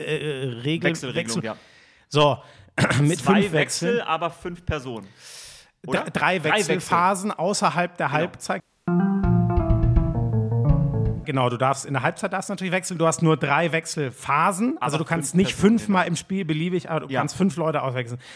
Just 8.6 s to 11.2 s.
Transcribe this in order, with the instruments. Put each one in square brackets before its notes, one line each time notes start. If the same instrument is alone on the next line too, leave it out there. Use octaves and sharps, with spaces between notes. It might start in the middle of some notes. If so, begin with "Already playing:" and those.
[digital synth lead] F3
G3
[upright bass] A#2 [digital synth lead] F3
[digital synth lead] F3
[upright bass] G2 [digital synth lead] E3
[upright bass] A2
A#2
[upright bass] C#3 [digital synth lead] E3
[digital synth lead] A#2
A2
A#2
D3
[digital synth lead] C#3 [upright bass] E3
[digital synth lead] A2
[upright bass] E3